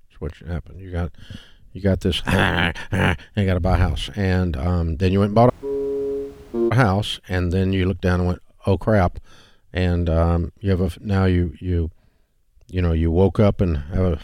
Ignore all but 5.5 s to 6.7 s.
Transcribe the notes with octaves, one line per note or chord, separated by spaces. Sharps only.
C#3
A#2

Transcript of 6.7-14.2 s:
a house, and then you looked down and went, "Oh crap!" And um, you have a now you you you know you woke up and have